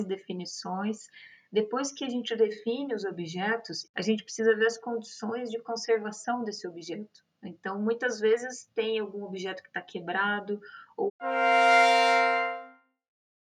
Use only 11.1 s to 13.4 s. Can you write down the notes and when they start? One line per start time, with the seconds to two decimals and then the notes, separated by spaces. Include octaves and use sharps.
11.23 C4 A#4 F5